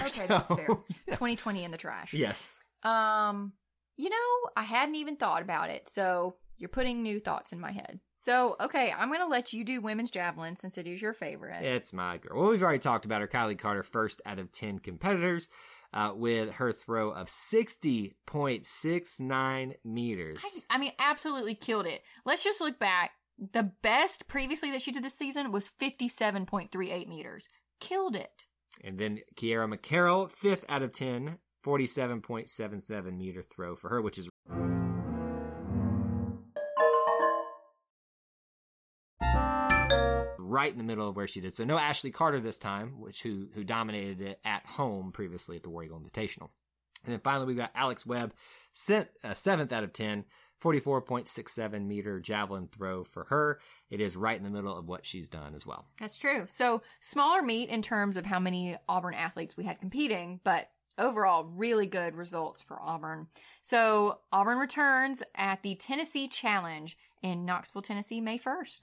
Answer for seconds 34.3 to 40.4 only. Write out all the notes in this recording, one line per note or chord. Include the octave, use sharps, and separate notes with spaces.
A1 F2 F3 C4
D#2 C#3 E3 A#3 C4
E2 G2 A#2 A#3
D5
A#4 D#5 G#5 B5 C6
C6
E5 G#5 A#5 C#6
E4 D5 D#5 C6
B1 F5 A5 A#5
D2 C4 D4
C2 F4 E6 A6 D7
A#3 C#5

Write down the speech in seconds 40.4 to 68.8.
right in the middle of where she did. So no Ashley Carter this time, which who who dominated it at home previously at the War Eagle Invitational. And then finally we got Alex Webb, sent, uh, seventh out of 10, 44.67 meter javelin throw for her. It is right in the middle of what she's done as well. That's true. So smaller meet in terms of how many Auburn athletes we had competing, but overall really good results for Auburn. So Auburn returns at the Tennessee Challenge in Knoxville, Tennessee, May 1st.